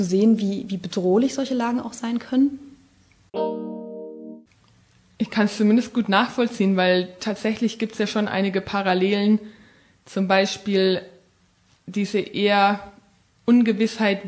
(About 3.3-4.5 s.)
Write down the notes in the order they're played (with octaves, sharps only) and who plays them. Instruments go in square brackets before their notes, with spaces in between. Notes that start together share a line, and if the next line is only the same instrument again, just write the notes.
[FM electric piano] G3 A#3 D#4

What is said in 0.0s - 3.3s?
sehen, wie, wie bedrohlich solche Lagen auch sein können?